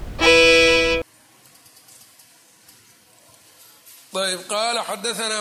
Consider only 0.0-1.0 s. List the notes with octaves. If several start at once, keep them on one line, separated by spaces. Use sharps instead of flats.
E4 B4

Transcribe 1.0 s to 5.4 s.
ayb qaala xadaana